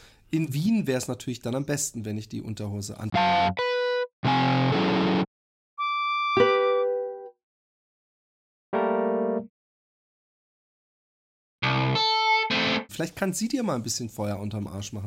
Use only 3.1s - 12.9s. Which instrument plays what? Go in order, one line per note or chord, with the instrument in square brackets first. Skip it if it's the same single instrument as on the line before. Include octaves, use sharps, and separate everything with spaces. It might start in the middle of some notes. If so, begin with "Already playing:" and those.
[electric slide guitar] F#2 F5 A5
B4
C3 F3 C4 G#5
F#3 C#4 E4 G#4 A4
[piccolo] D6
[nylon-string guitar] G4 B4
[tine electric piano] G3 A3 A#3 A#4
[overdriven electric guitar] C2
A4
A3 C4